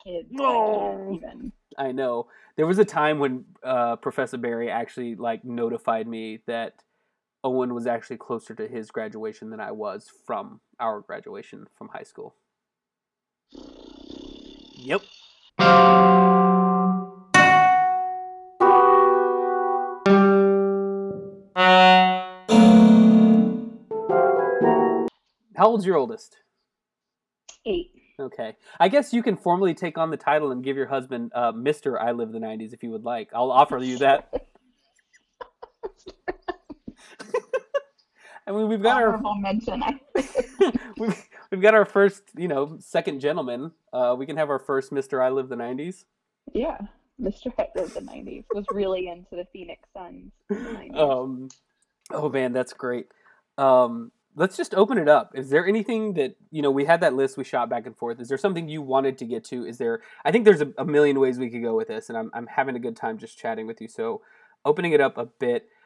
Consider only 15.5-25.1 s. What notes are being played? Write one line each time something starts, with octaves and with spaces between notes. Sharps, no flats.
F#3 G4 C5 F5
F#4
B3 F#4 G4
G3
F#3
D2 D3 D#3 F#3 A#3 B3
A4
F#4 G4 C5 E5 F5
B4 G#5
A#3 E4 F#4 G4 A4 A#5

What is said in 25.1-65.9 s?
How old's your oldest? Eight. Okay. I guess you can formally take on the title and give your husband uh, Mr. I Love the 90s if you would like. I'll offer you that. I mean, we've got our Honorable mention. we've, we've got our first, you know, second gentleman. Uh, we can have our first Mr. I Love the 90s. yeah, Mr. Hitler of the '90s was really into the Phoenix Suns. The Um, oh man, that's great. Um, let's just open it up. Is there anything that you know? We had that list we shot back and forth. Is there something you wanted to get to? Is there? I think there's a, a million ways we could go with this, and I'm I'm having a good time just chatting with you. So, opening it up a bit,